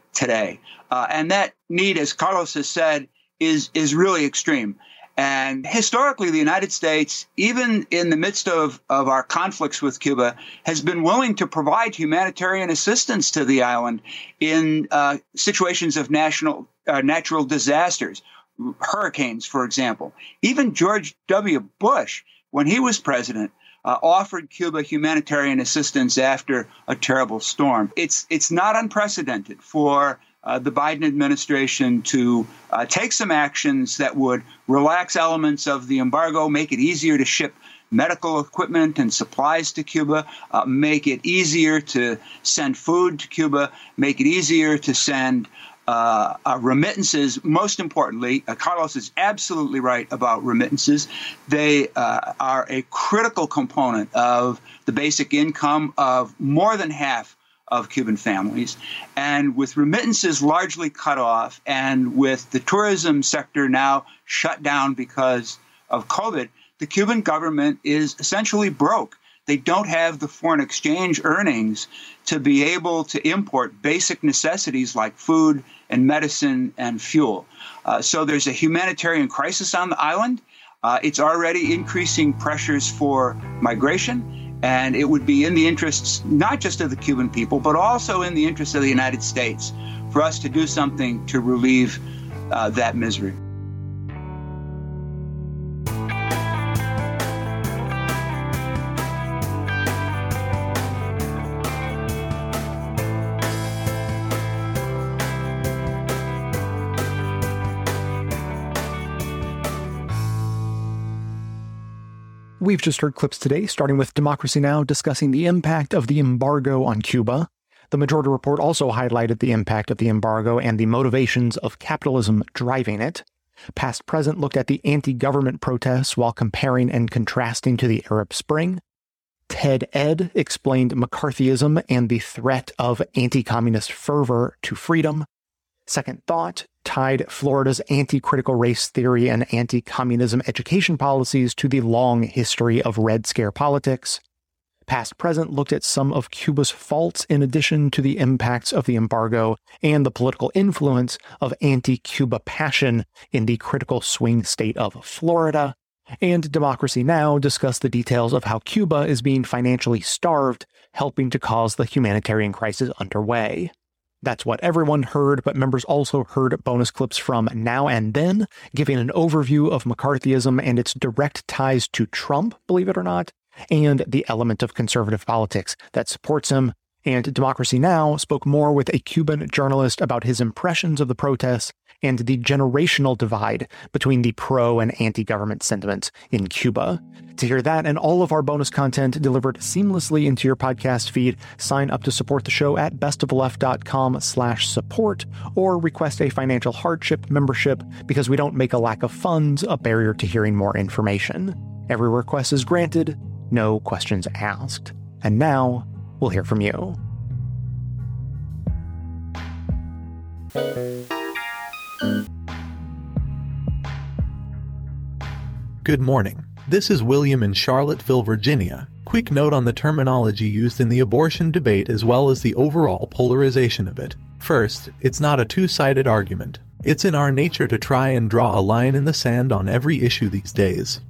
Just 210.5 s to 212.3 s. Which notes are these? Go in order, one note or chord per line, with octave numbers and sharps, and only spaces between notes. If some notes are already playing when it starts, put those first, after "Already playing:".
C#3 A#3 B3 D#4 F#5 F#6
B2
E4 G4 A#4 G#5 A#5
F5 G#5 A#5 D6
D#6
G#2 B2 D4 F#6 G6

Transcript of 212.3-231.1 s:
Good morning. This is William in Charlottesville, Virginia. Quick note on the terminology used in the abortion debate as well as the overall polarization of it. First, it's not a two sided argument. It's in our nature to try and draw a line in the sand on every issue these days.